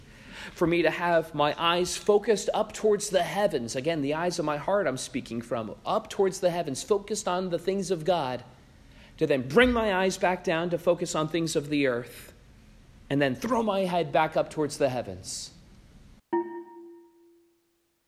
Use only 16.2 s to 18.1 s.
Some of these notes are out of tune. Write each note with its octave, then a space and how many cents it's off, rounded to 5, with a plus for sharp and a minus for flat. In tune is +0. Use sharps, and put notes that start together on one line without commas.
F4 -45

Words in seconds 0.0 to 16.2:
for me to have my eyes focused up towards the heavens. Again the eyes of my heart i'm speaking from. Up towards the heavens focused on the things of god to then bring my eyes back down to focus on things of the earth, and then throw my head back up towards the heavens